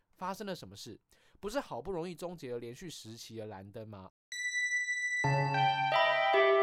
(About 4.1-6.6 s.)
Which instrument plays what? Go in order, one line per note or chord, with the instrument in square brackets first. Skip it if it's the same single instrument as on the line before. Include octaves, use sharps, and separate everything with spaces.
[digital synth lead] B6
[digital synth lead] C#3 [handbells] A5
[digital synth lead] G5
[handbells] D#5 E5 B5
G4 E5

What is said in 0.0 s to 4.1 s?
发生了什么事？不是好不容易终结了连续十期的蓝灯吗？